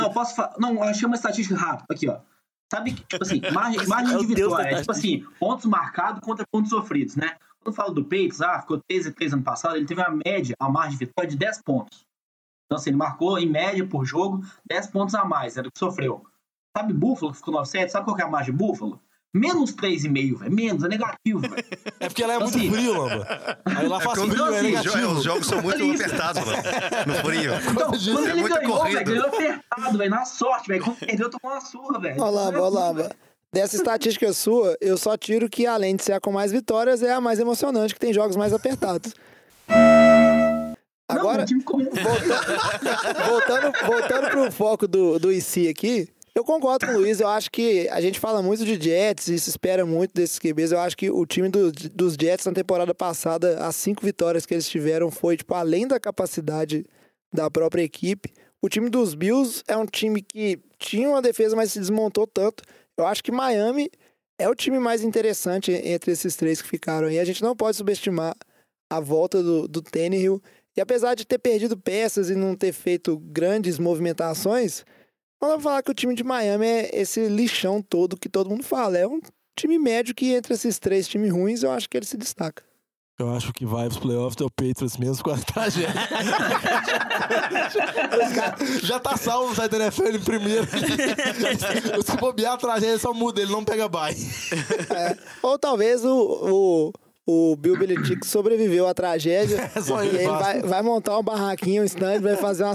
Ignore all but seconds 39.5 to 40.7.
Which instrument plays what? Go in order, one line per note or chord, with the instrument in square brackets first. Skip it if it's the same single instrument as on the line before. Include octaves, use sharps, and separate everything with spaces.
[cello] D#2 E5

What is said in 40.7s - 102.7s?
Não, Agora, o time ficou muito- voltando, voltando pro foco do, do IC aqui, eu concordo com o Luiz. Eu acho que a gente fala muito de Jets e se espera muito desses QBs. Eu acho que o time do- dos Jets na temporada passada, as cinco vitórias que eles tiveram foi, tipo, além da capacidade da própria equipe. O time dos Bills é um time que tinha uma defesa, mas se desmontou tanto. Eu acho que Miami é o time mais interessante entre esses três que ficaram aí. A gente não pode subestimar a volta do, do Tannehill. E apesar de ter perdido peças e não ter feito grandes movimentações, não pra falar que o time de Miami é esse lixão todo que todo mundo fala. É um time médio que entre esses três times ruins, eu acho que ele se destaca. Eu acho que vai pros playoffs é o Patriots mesmo com a tragédia. Já tá salvo site da NFL em primeiro. Se bobear a tragédia, só muda, ele não pega bye. Ou talvez o, o, o Bill Belichick sobreviveu à tragédia. É só e ele ele vai, vai montar uma barraquinha, um stand, vai fazer uma